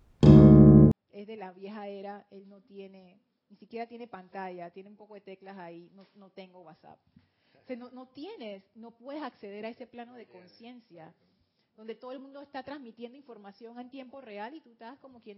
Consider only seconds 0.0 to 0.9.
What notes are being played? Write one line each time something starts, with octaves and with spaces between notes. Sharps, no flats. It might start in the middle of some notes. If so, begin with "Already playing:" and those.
D2 G#2